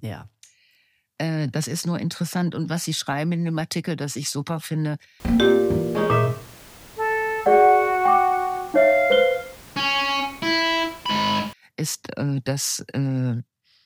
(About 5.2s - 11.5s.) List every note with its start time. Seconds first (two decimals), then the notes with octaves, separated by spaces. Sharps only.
5.25 A#3 C4
5.40 A#2 G4
5.70 E3
5.95 G#3 C#4 D#4
6.10 A#2 D#4 E5
6.97 A4
7.46 F#4 G#4 D5 F#5
8.05 G5 D6
8.74 D#4 C#5 E5 F5
9.10 B4 C5 G7
9.76 C#4
10.42 E4
11.06 G#2 B5